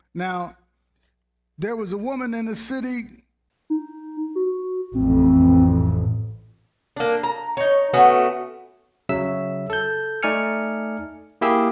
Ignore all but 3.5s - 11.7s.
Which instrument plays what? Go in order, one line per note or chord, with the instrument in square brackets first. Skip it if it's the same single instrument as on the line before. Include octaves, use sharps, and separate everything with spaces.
[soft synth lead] D#4
F#4
[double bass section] A1 F2 [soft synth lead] C4
[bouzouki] A#3 D4
A#5
D#4 C#5
A3 B3 C#4 F#4
[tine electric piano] C#3 F#3 E5 E6
A4 G6
A3 D#4 D5 G#5 F6 C#7
A#3 E4 G4 G#4 E6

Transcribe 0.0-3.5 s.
Now, there was a woman in the city